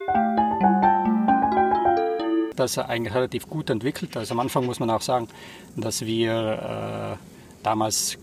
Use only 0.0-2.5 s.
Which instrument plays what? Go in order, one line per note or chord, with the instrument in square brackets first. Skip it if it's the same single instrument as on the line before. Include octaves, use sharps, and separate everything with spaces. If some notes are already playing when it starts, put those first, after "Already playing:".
Already playing: [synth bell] G4
[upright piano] F#5
[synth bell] A3 [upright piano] F5 G5
[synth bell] E4 [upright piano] G#5
[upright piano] A5
[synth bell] G3 [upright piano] F#5 G#5
[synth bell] F4 [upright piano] G5 A5
[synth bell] A3
[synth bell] C#4 [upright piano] G5
[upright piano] G#5
[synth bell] F#4
[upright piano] G5
[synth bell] F4 [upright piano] G#5
[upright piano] F5 G5
[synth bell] A4
E4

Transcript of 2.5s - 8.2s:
das eigentlich relativ gut entwickelt. Also am Anfang muss man auch sagen, dass wir äh, damals